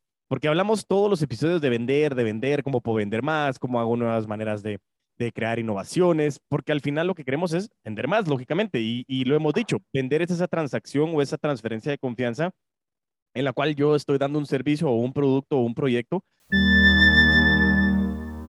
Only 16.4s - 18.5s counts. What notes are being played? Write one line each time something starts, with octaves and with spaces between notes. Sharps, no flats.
D#2 G3 A6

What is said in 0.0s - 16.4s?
Porque hablamos todos los episodios de vender, de vender, cómo puedo vender más, cómo hago nuevas maneras de, de crear innovaciones, porque al final lo que queremos es vender más, lógicamente, y, lo hemos dicho, vender es esa transacción o esa transferencia de confianza en la cual yo estoy dando un servicio o un producto o un proyecto